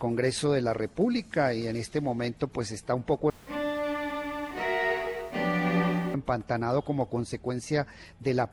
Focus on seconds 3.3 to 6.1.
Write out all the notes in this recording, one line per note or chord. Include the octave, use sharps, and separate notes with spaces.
D4
F#4 G#4 A#4 E5
F3 F#3 B3 D4 F#4 G4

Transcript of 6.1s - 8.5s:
empantanado como consecuencia de la